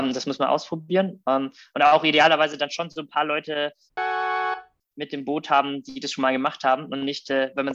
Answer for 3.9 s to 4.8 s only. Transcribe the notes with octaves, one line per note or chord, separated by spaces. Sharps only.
F#4 A4 F#5 G#5 C#6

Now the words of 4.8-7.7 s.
mit dem Boot haben, die das schon mal gemacht haben und nicht, äh, wenn man